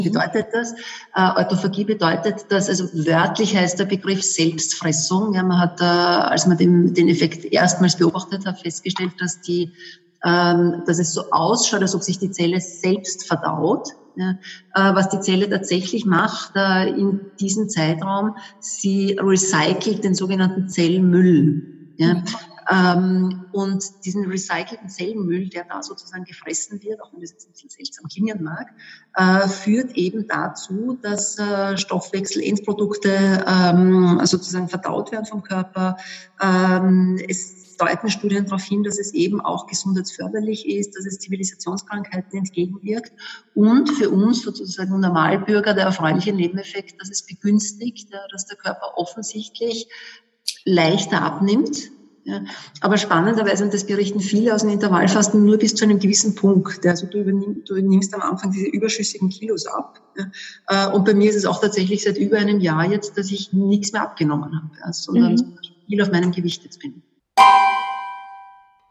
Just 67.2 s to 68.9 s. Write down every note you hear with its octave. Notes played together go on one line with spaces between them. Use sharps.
G5 B5 C6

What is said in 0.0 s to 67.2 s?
bedeutet das? Äh, Autophagie bedeutet, dass, also wörtlich heißt der Begriff Selbstfressung. Ja, man hat, äh, als man den, den Effekt erstmals beobachtet hat, festgestellt, dass die, ähm, dass es so ausschaut, als ob sich die Zelle selbst verdaut. Ja, äh, was die Zelle tatsächlich macht äh, in diesem Zeitraum, sie recycelt den sogenannten Zellmüll. Ja. Ähm, und diesen recycelten Zellmüll, der da sozusagen gefressen wird, auch wenn das jetzt ein bisschen seltsam klingen mag, äh, führt eben dazu, dass äh, Stoffwechsel-Endprodukte ähm, sozusagen verdaut werden vom Körper. Ähm, es deuten Studien darauf hin, dass es eben auch gesundheitsförderlich ist, dass es Zivilisationskrankheiten entgegenwirkt und für uns sozusagen Normalbürger der erfreuliche Nebeneffekt, dass es begünstigt, dass der Körper offensichtlich leichter abnimmt, ja. Aber spannenderweise, und das berichten viele aus dem Intervallfasten, nur bis zu einem gewissen Punkt. Also du, übernimm, du nimmst am Anfang diese überschüssigen Kilos ab. Ja. Äh, und bei mir ist es auch tatsächlich seit über einem Jahr jetzt, dass ich nichts mehr abgenommen habe, ja, sondern mhm. viel auf meinem Gewicht jetzt bin.